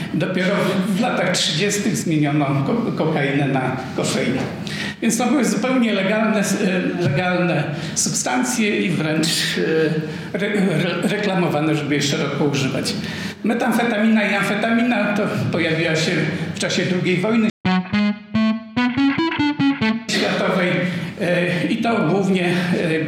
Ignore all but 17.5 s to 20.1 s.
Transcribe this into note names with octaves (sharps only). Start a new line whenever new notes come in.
F#3
G#3
A3
B3
C#4
E4
D4
C#4
A3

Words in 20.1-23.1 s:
światowej e, i to głównie e,